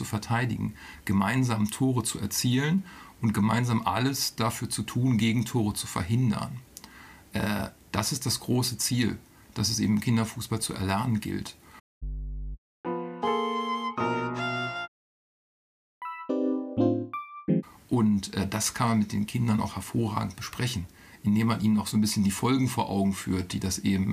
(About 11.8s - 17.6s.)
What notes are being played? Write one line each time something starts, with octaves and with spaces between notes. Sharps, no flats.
G1
F3 B3
A#3 G#4 A4 C6
A#1 B2 A#4 D#6
F5
B5 E6
C4 D#4 G4 B4 D5
A2 C4 D4 D#4 F4 C5
D6
D#3 F3 G#3 C4